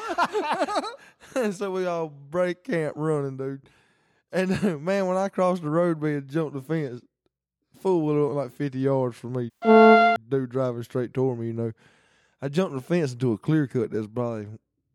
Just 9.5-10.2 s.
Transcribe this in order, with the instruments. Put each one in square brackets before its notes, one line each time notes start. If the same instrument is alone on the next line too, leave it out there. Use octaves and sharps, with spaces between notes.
[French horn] A3 [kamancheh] F5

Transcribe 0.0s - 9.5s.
and so we all break camp running, dude. And man, when I crossed the road bed, jumped the fence, fool would look like fifty yards from me.